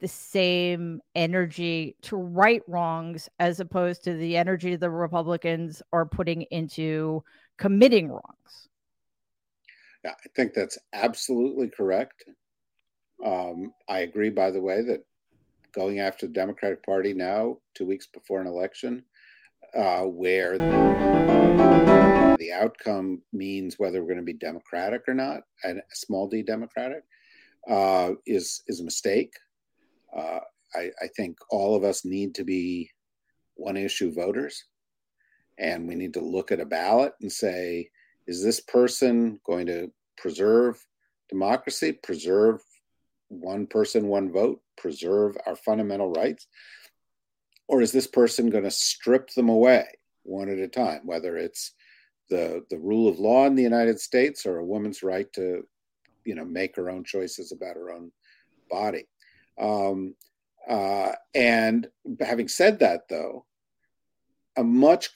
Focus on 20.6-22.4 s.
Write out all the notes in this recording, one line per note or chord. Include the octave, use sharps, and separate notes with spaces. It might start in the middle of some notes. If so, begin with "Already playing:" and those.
Already playing: E3
A3 C#4 G4
G3
D4 G4
E3
A3 D4 F4
F3
C#4 E4 G4
E3
G3 C#4 E4
G3
C#4
E4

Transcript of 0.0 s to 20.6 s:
the same energy to right wrongs as opposed to the energy the republicans are putting into committing wrongs Yeah, I think that's absolutely correct. Um, I agree, by the way, that going after the Democratic Party now, two weeks before an election, uh, where